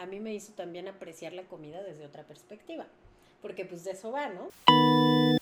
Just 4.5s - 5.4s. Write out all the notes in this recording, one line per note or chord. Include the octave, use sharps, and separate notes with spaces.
D#3 B3 B5 A6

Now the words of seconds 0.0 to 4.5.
a mí me hizo también apreciar la comida desde otra perspectiva porque pues de eso va, ¿no?